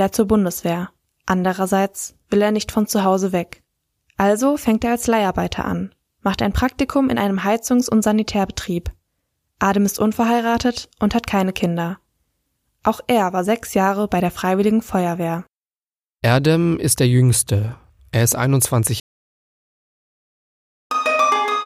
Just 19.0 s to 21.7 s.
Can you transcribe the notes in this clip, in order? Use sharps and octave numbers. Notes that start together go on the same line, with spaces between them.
D#6
D#5
D6
G#4
D#6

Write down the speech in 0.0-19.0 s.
er zur Bundeswehr, andererseits will er nicht von zu Hause weg. Also fängt er als Leiharbeiter an, macht ein Praktikum in einem Heizungs- und Sanitärbetrieb. Adem ist unverheiratet und hat keine Kinder. Auch er war sechs Jahre bei der Freiwilligen Feuerwehr. Erdem ist der Jüngste. Er ist 21